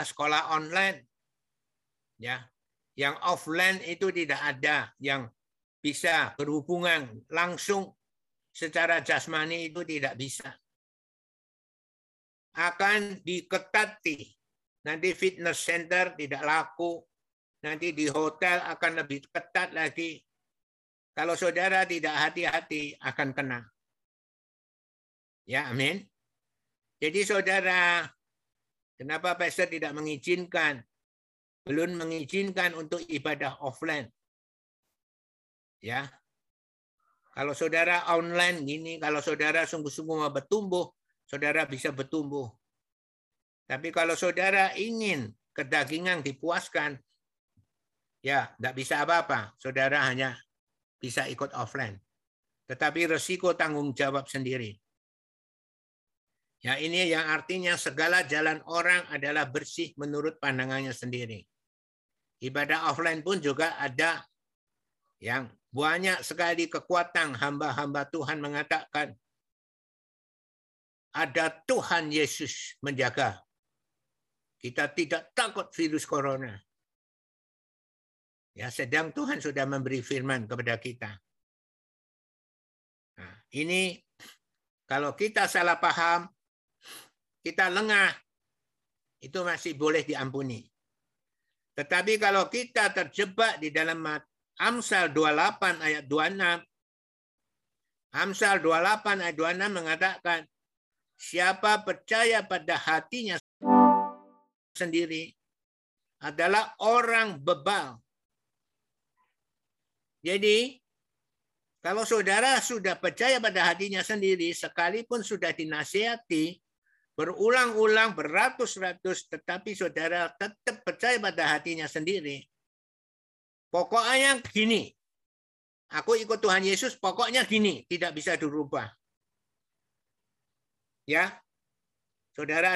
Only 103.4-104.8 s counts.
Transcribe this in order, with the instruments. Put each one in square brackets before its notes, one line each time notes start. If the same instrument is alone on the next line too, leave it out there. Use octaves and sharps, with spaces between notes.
[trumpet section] G3 B3 D4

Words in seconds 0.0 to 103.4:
sekolah online. Ya. Yang offline itu tidak ada yang bisa berhubungan langsung secara jasmani itu tidak bisa. Akan diketati. Nanti fitness center tidak laku. Nanti di hotel akan lebih ketat lagi. Kalau saudara tidak hati-hati akan kena. Ya, amin. Jadi saudara, kenapa pastor tidak mengizinkan belum mengizinkan untuk ibadah offline. Ya. Kalau saudara online gini, kalau saudara sungguh-sungguh mau bertumbuh, saudara bisa bertumbuh. Tapi kalau saudara ingin kedagingan dipuaskan, ya tidak bisa apa-apa. Saudara hanya bisa ikut offline. Tetapi resiko tanggung jawab sendiri. Ya ini yang artinya segala jalan orang adalah bersih menurut pandangannya sendiri. Ibadah offline pun juga ada yang banyak sekali kekuatan hamba-hamba Tuhan mengatakan ada Tuhan Yesus menjaga. Kita tidak takut virus corona. Ya, sedang Tuhan sudah memberi firman kepada kita. Nah, ini kalau kita salah paham, kita lengah, itu masih boleh diampuni. Tetapi kalau kita terjebak di dalam Amsal 28 ayat 26, Amsal 28 ayat 26 mengatakan, siapa percaya pada hatinya